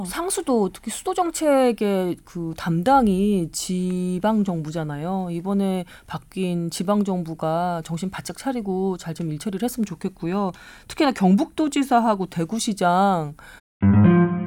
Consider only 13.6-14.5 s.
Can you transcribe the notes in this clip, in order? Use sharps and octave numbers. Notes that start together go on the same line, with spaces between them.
G2
G#2
F3